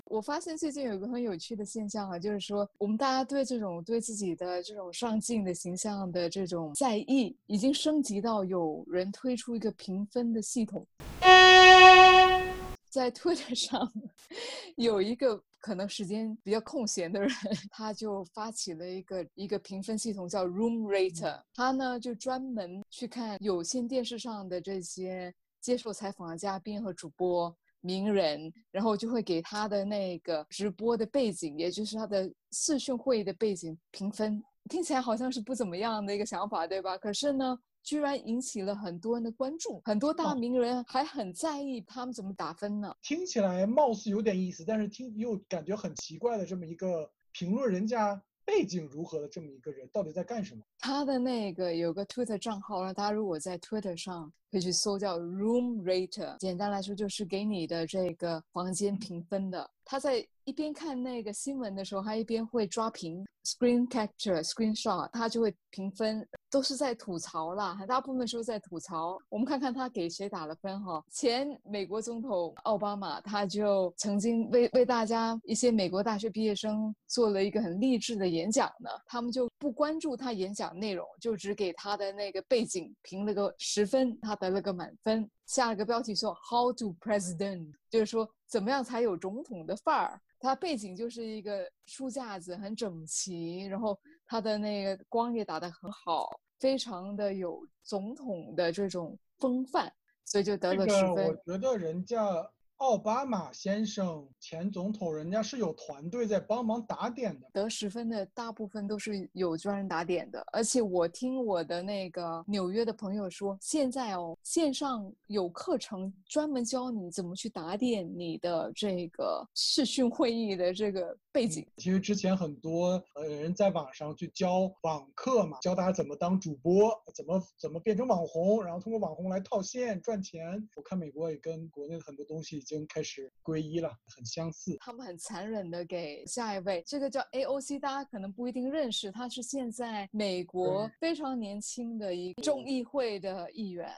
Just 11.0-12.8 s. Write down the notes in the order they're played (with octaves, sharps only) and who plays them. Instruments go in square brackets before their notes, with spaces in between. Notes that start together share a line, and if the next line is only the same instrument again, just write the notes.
[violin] F#4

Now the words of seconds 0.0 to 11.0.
我发现最近有一个很有趣的现象啊，就是说我们大家对这种对自己的这种上镜的形象的这种在意，已经升级到有人推出一个评分的系统，